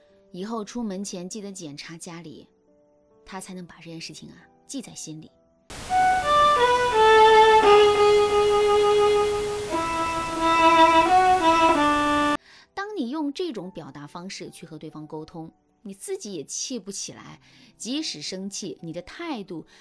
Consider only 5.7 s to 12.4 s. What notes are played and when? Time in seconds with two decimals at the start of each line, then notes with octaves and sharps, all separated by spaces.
5.90 F#5
6.25 D5
6.59 B4
6.94 A4
7.64 G#4
7.98 G#4
8.32 G#4
9.71 E4
10.39 E4
11.09 F#4
11.43 E4
11.77 D4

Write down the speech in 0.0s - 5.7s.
以后出门前记得检查家里，他才能把这件事情啊记在心里。